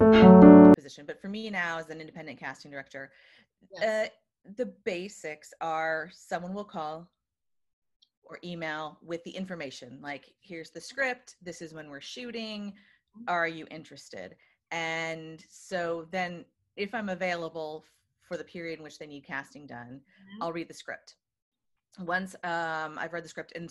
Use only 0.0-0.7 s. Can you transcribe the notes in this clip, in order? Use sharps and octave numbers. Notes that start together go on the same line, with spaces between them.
A3
F#3
D4